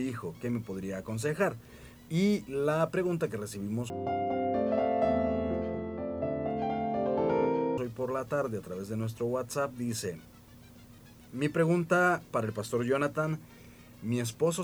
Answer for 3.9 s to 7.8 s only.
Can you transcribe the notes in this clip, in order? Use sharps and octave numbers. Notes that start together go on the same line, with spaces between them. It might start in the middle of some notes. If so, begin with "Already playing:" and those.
Already playing: G2 F3 C4 F5
G2 F5
C4 F5
A3 D5
E5
A3 F5
E2 E5
A3
F3
F3
F2 D5
D3 E5
A3 F5
G5
A3 F5
C3 D5
C5
E3 A4
A#4
C4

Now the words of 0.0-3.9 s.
hijo. ¿Qué me podría aconsejar? Y la pregunta que recibimos